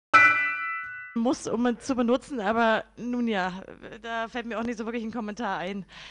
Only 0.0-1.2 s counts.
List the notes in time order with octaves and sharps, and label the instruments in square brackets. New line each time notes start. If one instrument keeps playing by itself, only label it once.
[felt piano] E6 F#6 B6 D7